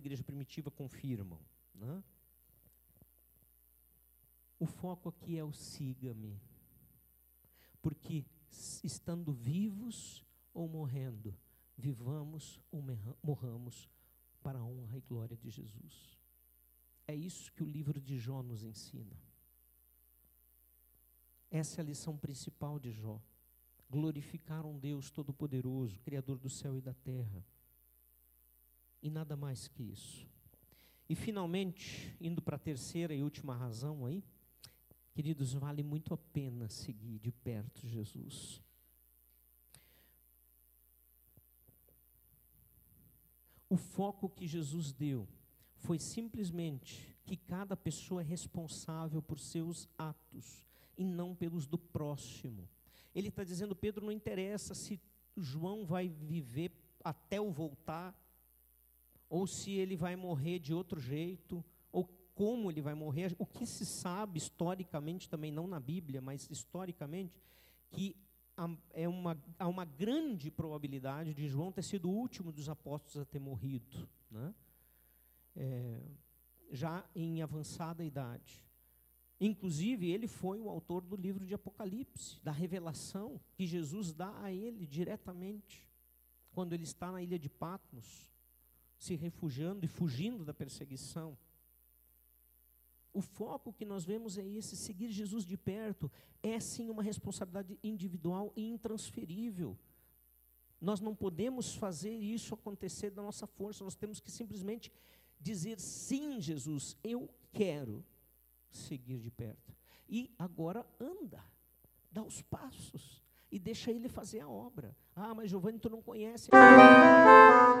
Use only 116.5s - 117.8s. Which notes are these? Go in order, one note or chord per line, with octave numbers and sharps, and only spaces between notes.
C4 G4
B3
C4
D#5 G5
E4
A4 C5
B3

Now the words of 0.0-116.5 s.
igreja primitiva confirmam. Né? O foco aqui é o siga-me, porque estando vivos ou morrendo, vivamos ou morramos para a honra e glória de Jesus. É isso que o livro de Jó nos ensina. Essa é a lição principal de Jó. Glorificar um Deus Todo-Poderoso, Criador do céu e da terra. E nada mais que isso. E finalmente, indo para a terceira e última razão aí, queridos, vale muito a pena seguir de perto Jesus. O foco que Jesus deu foi simplesmente que cada pessoa é responsável por seus atos e não pelos do próximo. Ele está dizendo, Pedro, não interessa se João vai viver até o voltar, ou se ele vai morrer de outro jeito, ou como ele vai morrer. O que se sabe historicamente, também não na Bíblia, mas historicamente, que é uma, há uma grande probabilidade de João ter sido o último dos apóstolos a ter morrido, né? É, já em avançada idade. Inclusive, ele foi o autor do livro de Apocalipse, da revelação que Jesus dá a ele diretamente, quando ele está na ilha de Patmos, se refugiando e fugindo da perseguição. O foco que nós vemos é esse: seguir Jesus de perto é sim uma responsabilidade individual e intransferível. Nós não podemos fazer isso acontecer da nossa força, nós temos que simplesmente dizer sim, Jesus, eu quero seguir de perto. E agora anda, dá os passos e deixa ele fazer a obra. Ah, mas Giovanni, tu não conhece